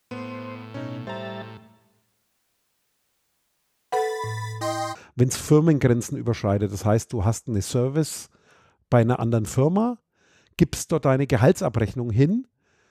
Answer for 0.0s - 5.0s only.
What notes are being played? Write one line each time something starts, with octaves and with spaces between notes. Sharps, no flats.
A2 B3 C5
B2 C#4 D#4
G3 C5 E5 A#5 A6
A4 B4 F#5 B5 A6
A2
E4 D#5 G5 C6